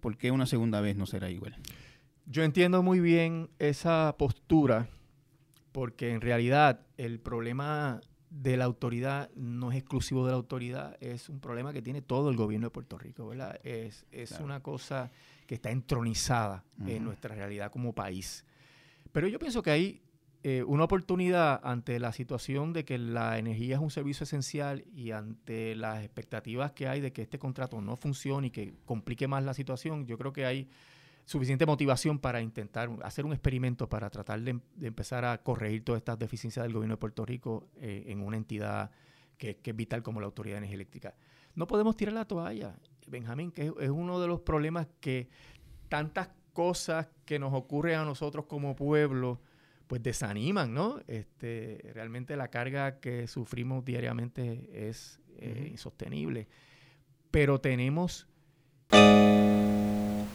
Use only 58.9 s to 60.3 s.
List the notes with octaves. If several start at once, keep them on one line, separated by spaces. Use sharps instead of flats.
G#2 D5 D6 D#6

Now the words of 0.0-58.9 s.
¿Por qué una segunda vez no será igual? Yo entiendo muy bien esa postura porque en realidad el problema de la autoridad no es exclusivo de la autoridad, es un problema que tiene todo el gobierno de Puerto Rico, ¿verdad? Es, una cosa que está entronizada en nuestra realidad como país. Pero yo pienso que hay eh, una oportunidad ante la situación de que la energía es un servicio esencial y ante las expectativas que hay de que este contrato no funcione y que complique más la situación, yo creo que hay suficiente motivación para intentar hacer un experimento para tratar de, empezar a corregir todas estas deficiencias del gobierno de Puerto Rico eh, en una entidad que, es vital como la Autoridad de Energía Eléctrica. No podemos tirar la toalla, Benjamín, que es, uno de los problemas que tantas cosas que nos ocurren a nosotros como pueblo, pues desaniman, ¿no? Este, realmente la carga que sufrimos diariamente es eh, insostenible. Pero tenemos